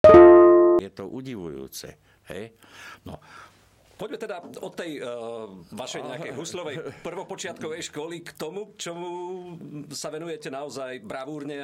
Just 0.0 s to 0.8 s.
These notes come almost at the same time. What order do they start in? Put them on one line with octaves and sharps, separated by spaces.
D#5 A4 F4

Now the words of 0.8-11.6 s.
je to udivujúce. Hej? No, Poďme teda od tej uh, vašej nejakej huslovej prvopočiatkovej školy k tomu, čomu sa venujete naozaj bravúrne